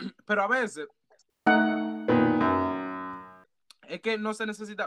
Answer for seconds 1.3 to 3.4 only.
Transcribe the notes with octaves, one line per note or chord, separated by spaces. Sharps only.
A3 D#4 F#5
A#2 D#3 B3
F#2